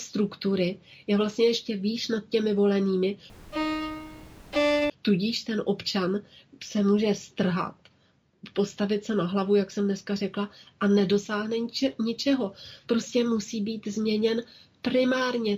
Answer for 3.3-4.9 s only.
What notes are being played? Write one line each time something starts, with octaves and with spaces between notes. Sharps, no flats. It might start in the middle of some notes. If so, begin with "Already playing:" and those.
D#4
D4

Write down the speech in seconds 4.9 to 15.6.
tudíž ten občan se může strhat, postavit se na hlavu, jak jsem dneska řekla, a nedosáhne ničeho. Prostě musí být změněn primárně